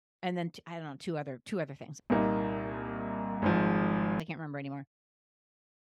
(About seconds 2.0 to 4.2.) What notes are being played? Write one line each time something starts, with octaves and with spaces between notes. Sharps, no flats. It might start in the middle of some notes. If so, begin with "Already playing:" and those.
C2 A#2 A#3 D#4
G#1 G#2 F3